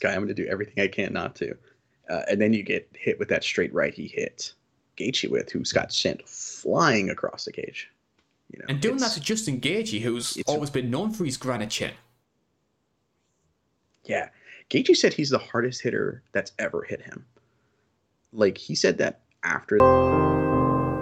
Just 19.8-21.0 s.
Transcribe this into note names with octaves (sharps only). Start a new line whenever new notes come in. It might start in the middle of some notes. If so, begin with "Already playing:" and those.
Already playing: F1 F2 G4 C5
D#3
F1